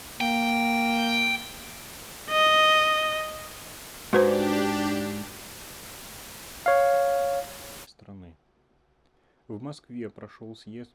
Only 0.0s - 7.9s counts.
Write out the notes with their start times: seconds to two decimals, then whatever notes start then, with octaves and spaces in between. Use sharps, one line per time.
0.21 A#3 G5
2.30 D#5
4.13 G#2 D4 F#4 G4 B4 C5
6.66 C#5 F5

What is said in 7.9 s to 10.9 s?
страны. В Москве прошел съезд